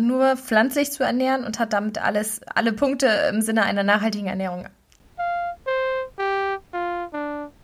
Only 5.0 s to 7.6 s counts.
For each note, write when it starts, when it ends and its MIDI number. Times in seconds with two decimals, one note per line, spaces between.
5.19 5.51 77
5.67 6.05 72
6.18 6.55 67
6.73 7.05 65
7.13 7.45 62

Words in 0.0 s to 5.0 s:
nur pflanzlich zu ernähren und hat damit alles, alle Punkte im Sinne einer nachhaltigen Ernährung